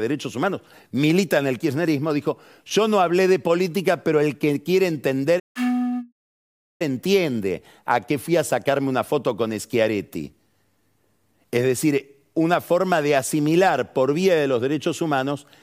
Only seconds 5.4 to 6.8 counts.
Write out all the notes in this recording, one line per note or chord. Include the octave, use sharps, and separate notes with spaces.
B3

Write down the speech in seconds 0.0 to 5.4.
derechos humanos, milita en el kirchnerismo, dijo, yo no hablé de política, pero el que quiere entender